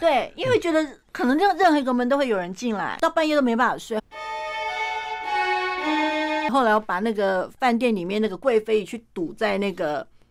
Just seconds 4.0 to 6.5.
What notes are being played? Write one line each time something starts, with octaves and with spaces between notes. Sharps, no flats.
A4 D#5
F#5
F#4 G#5
D#4 A5